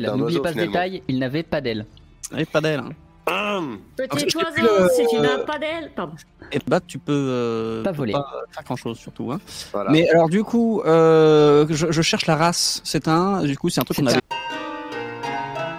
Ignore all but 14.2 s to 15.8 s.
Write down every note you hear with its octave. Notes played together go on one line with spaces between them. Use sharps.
C5 A#5
D4 D#4 B4
A#2 A#4 C5
A#2 C#3 A#3 F5 G#5 A#5
E3 E5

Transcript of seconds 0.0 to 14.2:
d'un N'oubliez oiseau pas ce finalement. détail, il n'avait pas d'aile. Et pas d'elle. hein. Hum, Petit oiseau, le- si tu n'as pas d'aile. Pardon. Et bah, tu peux euh, Pas voler. faire grand chose surtout. Hein. voilà. Mais alors, du coup, euh, je, je cherche la race. C'est un, du coup, c'est un truc qu'on avait.